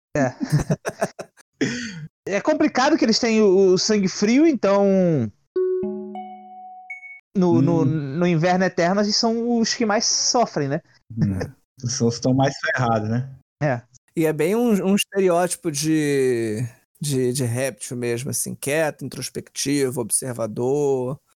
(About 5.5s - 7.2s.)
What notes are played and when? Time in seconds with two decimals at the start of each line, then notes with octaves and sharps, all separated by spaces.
5.56 F#4
5.83 G#3
6.15 F#5
6.90 C#7